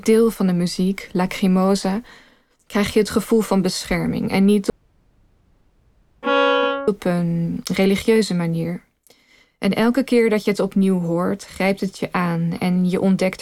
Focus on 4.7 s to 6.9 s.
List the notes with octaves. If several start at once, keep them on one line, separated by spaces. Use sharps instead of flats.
C#4 B4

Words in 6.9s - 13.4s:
op een religieuze manier. En elke keer dat je het opnieuw hoort, grijpt het je aan en je ontdekt